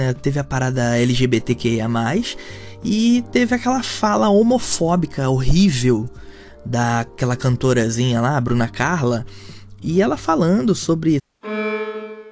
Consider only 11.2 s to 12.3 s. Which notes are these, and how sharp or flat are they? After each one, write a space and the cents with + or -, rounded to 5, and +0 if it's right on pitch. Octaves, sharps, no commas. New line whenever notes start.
G#3 +45 A4 +0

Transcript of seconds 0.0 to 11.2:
né? Teve a parada LGBTQIA, e teve aquela fala homofóbica horrível daquela cantorazinha lá, Bruna Carla, e ela falando sobre